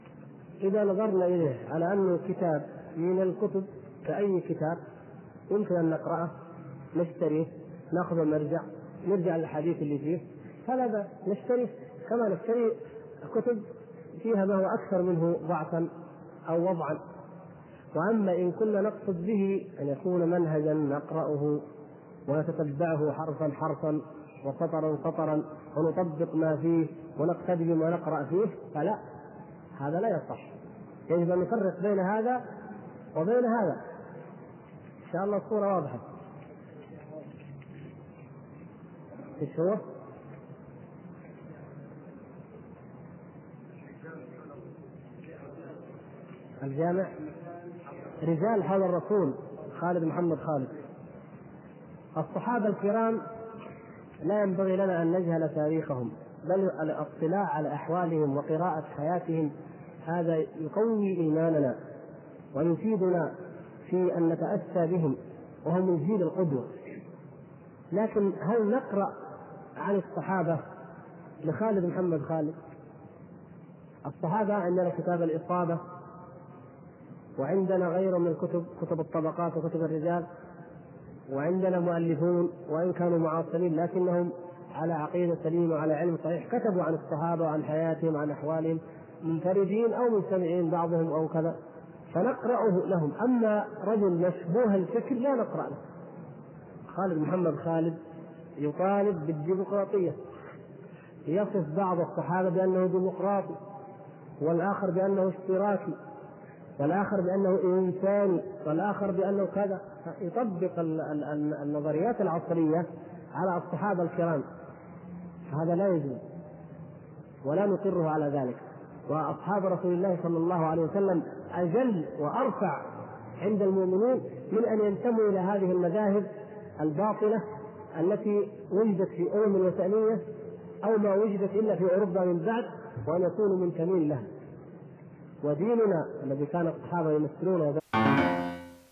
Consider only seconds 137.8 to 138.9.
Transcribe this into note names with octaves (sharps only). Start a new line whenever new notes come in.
A2
C#3
F2